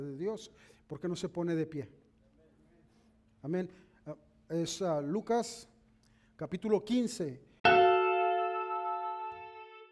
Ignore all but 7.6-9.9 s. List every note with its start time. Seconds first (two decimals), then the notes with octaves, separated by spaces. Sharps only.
7.65 F#4 A4 F5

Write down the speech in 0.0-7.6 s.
de Dios, ¿por qué no se pone de pie? Amén. Ah, es ah, Lucas capítulo 15.